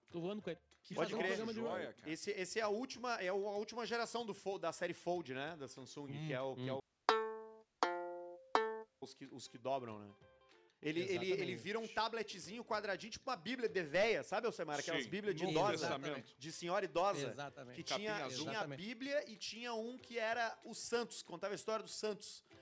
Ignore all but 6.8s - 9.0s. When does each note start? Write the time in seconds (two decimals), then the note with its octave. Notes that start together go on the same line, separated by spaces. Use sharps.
7.09 A3
7.83 F3
8.55 A3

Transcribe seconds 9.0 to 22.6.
os, que, os que dobram, né? Ele, ele, ele vira um tabletzinho quadradinho, tipo uma bíblia de véia, sabe, Alcemar? Aquelas Sim, bíblias de idosa, de senhora idosa. Exatamente. Que Capinha tinha, azul. tinha a. Bíblia e tinha um que era o Santos, contava a história dos Santos.